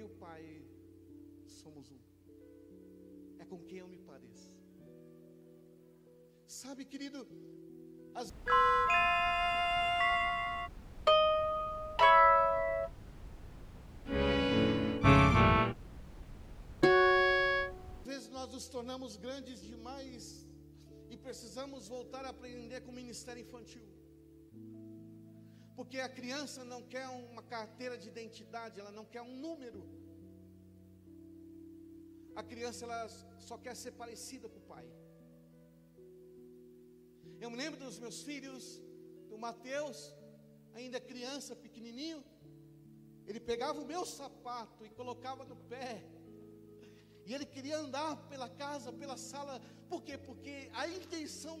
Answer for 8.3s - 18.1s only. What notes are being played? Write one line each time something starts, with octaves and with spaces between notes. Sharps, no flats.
B4 C6 E6 G#6
F5 A6 D#7
C#6 B6 C7
D#5
C#5 E5 B5
C#2 C#3 G3 C#4 B4
F2 A2 D3
G#1 F2 G#2 C#3 A3 A4 C6 D6
A#2 E3 G3 A3
F#4 C#5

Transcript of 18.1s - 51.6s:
vezes nós nos tornamos grandes demais precisamos voltar a aprender com o ministério infantil. Porque a criança não quer uma carteira de identidade, ela não quer um número. A criança ela só quer ser parecida com o pai. Eu me lembro dos meus filhos, do Mateus, ainda criança, pequenininho, ele pegava o meu sapato e colocava no pé. E ele queria andar pela casa, pela sala. Por quê? Porque a intenção